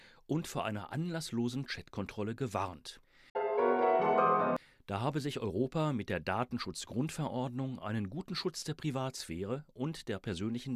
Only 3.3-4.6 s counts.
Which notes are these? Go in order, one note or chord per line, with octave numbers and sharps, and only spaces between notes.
G#4 C5 E5 F5 A5
B3 F#4 A#4 B4 C#5
E4 A#4 B4 C#5 E5 F#5
E2 G#3 F#5 A5 C6
C5 D6 D#6
F1 B3 D#5